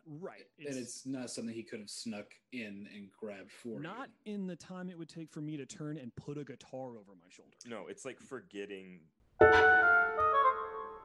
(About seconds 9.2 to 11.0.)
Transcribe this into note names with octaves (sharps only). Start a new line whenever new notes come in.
A4 F#5
F#5
F5
D#5
C#5
C5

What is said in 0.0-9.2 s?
Right. and it's not something he could have snuck in and grabbed for not you. in the time it would take for me to turn and put a guitar over my shoulder. No, it's like forgetting